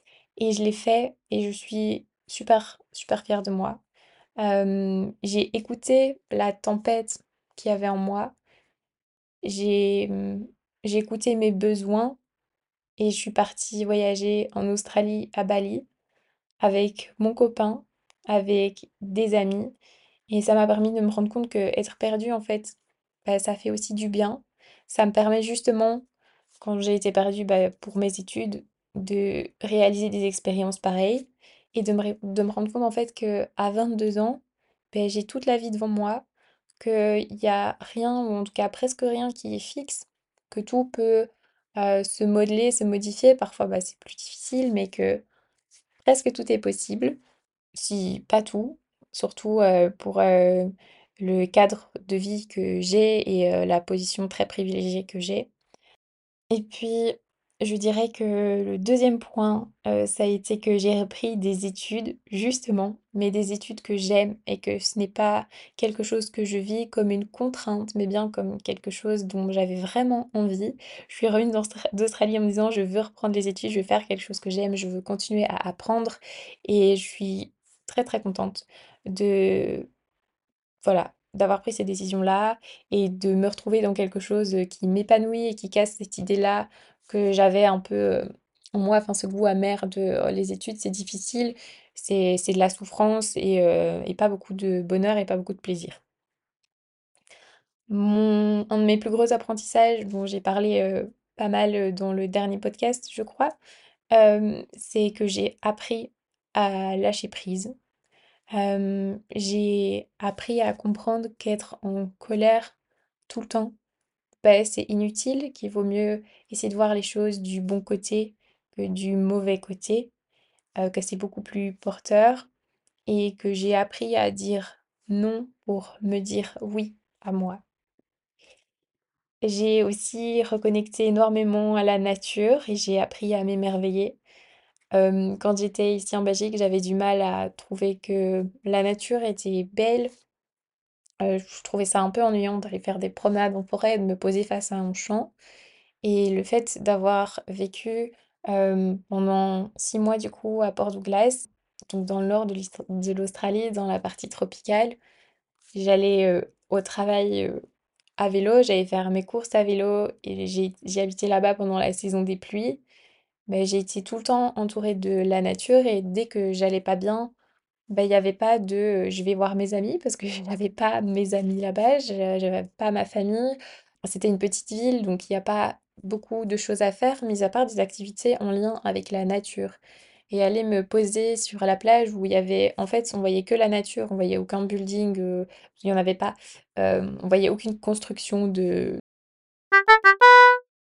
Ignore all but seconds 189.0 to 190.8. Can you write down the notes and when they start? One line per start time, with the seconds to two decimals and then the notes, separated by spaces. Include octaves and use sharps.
189.73 G4
189.89 A4
190.05 G4
190.22 B4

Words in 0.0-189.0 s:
et je l'ai fait et je suis super, super fière de moi. Hem, j'ai écouté la tempête qu'il y avait en moi. J'ai, j'ai écouté mes besoins et je suis partie voyager en Australie, à Bali, avec mon copain, avec des amis et ça m'a permis de me rendre compte qu'être perdue, en fait, bah, ça fait aussi du bien. Ça me permet justement, quand j'ai été perdue, bah, pour mes études, de réaliser des expériences pareilles et de me de me rendre compte, en fait, qu'à 22 ans, beh, j'ai toute la vie devant moi qu'il y a rien, ou en tout cas presque rien qui est fixe, que tout peut euh, se modeler, se modifier. Parfois, bah, c'est plus difficile, mais que presque tout est possible, si pas tout, surtout euh, pour euh, le cadre de vie que j'ai et la position très privilégiée que j'ai. Et puis, je dirais que le deuxième point, heu, ça a été que j'ai repris des études, justement, mais des études que j'aime et que ce n'est pas quelque chose que je vis comme une contrainte, mais bien comme quelque chose dont j'avais vraiment envie. Je suis revenue d'Austra d'Australie en me disant: «Je veux reprendre les études, je veux faire quelque chose que j'aime, je veux continuer à apprendre» et je suis très, très contente de voilà, d'avoir pris ces décisions-là et de me retrouver dans quelque chose, qui m'épanouit et qui casse cette idée-là que j'avais un peu, heu, en moi, enfin ce goût amer de: «Oh les études c'est difficile, c'est de la souffrance et heu et pas beaucoup de bonheur et pas beaucoup de plaisir». Mon un de mes plus gros apprentissages dont j'ai parlé, heu, pas mal, dans le dernier podcast, je crois, c'est que j'ai appris à lâcher prise. J'ai appris à comprendre qu'être en colère tout le temps, c'est inutile, qu'il vaut mieux essayer de voir les choses du bon côté que du mauvais côté, heu, que c'est beaucoup plus porteur et que j'ai appris à dire non pour me dire oui à moi. J'ai aussi reconnecté énormément à la nature et j'ai appris à m'émerveiller. Hem, quand j'étais ici en Belgique, j'avais du mal à trouver que la nature était belle. Heu, je trouvais ça un peu ennuyant d'aller faire des promenades en forêt de me poser face à un champ et le fait d'avoir vécu, pendant 6 mois du coup à Port Douglas, donc dans le nord de l'Australie, dans la partie tropicale, j'allais, au travail, à vélo, j'allais faire mes courses à vélo et j'ai habité là-bas pendant la saison des pluies. Mais j'ai été tout le temps entourée de la nature et dès que j'allais pas bien, bah, il y avait pas de, heu, je vais voir mes amis parce que je n'avais pas mes amis là-bas, je j'avais pas ma famille. C'était une petite ville, donc il y a pas beaucoup de choses à faire, mis à part des activités en lien avec la nature. Et aller me poser sur la plage où il y avait en fait, on voyait que la nature, on voyait aucun building, heu, il y en avait pas, hem, on voyait aucune construction de